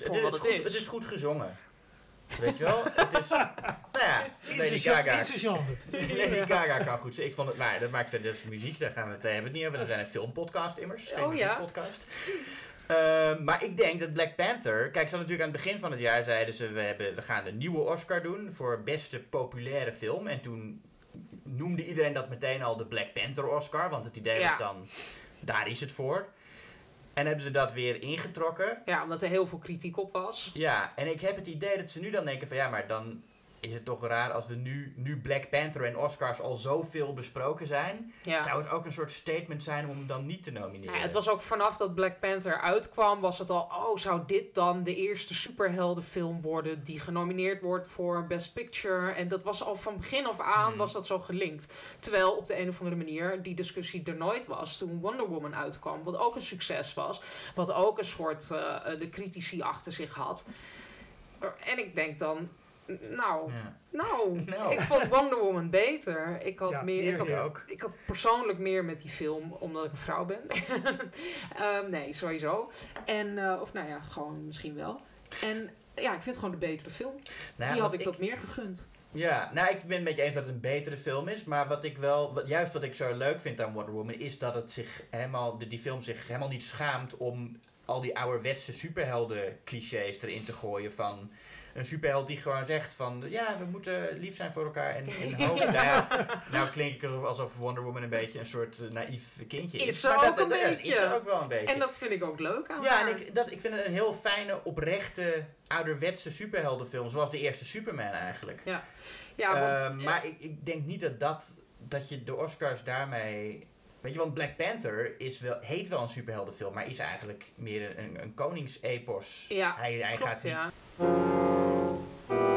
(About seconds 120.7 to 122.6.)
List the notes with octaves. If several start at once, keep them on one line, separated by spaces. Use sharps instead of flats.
F#2 C#3 F3
A#2 G3 B3 E4 G4